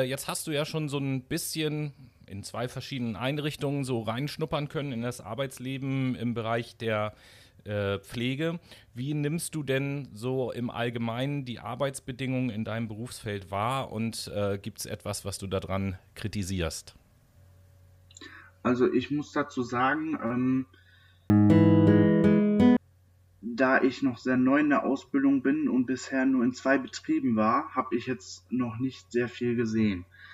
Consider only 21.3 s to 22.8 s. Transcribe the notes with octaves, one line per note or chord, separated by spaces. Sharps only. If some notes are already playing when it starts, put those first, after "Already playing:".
Already playing: G#2
E3
G#3
G#3
B3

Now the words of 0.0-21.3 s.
jetzt hast du ja schon so ein bisschen in zwei verschiedenen Einrichtungen so reinschnuppern können in das Arbeitsleben im Bereich der äh, Pflege. Wie nimmst du denn so im Allgemeinen die Arbeitsbedingungen in deinem Berufsfeld wahr und äh, gibt es etwas, was du daran kritisierst? Also ich muss dazu sagen, ähm,